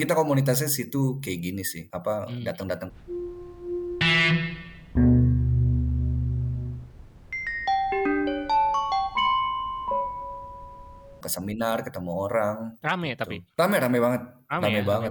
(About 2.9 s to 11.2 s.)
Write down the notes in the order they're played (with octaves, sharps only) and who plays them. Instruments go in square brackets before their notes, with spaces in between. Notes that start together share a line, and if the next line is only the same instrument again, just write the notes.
[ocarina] F4
[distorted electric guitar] E3
[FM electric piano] D2 B2
[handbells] C7
A#6
G5
G4
D4
C#5
A5
C#6
G5
[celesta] B5 C6 C#7 F#7
C#5 B5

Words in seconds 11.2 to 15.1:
ke seminar ketemu ketemu orang. Rame gitu. tapi. Rame rame banget. Rame, rame ya, banget. Rame